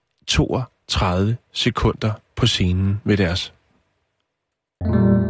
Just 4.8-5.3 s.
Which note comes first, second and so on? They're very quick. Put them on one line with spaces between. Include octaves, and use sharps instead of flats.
F2 A3 A#2 G3